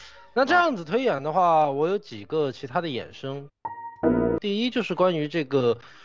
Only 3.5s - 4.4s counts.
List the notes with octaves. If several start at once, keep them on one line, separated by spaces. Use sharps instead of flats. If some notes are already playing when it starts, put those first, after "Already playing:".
A#5
A#1 B3 E4 A#4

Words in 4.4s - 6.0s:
第一就是关于这个，